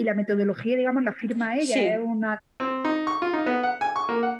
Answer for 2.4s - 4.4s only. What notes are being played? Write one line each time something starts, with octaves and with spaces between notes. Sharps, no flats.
C4
D#4
C#6
F4
D#4
B3
F#5
G#5
C#6
A#3
F#5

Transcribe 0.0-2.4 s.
la metodología, digamos, la firma ella, es una